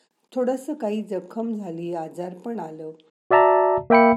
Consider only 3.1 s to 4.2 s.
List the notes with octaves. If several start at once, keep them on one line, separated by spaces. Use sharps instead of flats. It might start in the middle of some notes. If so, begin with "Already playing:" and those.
F#4 D5 E5 A5 A#5
A#3 E5 G5 B5 C#7